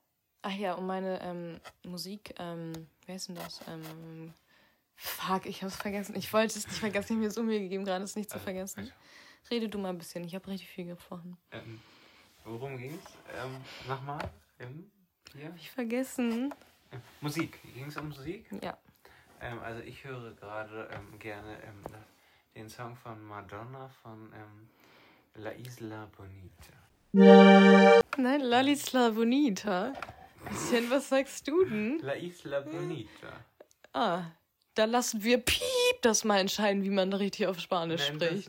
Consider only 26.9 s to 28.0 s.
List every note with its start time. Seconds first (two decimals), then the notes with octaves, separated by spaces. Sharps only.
27.15 G3 A#4 D5 G5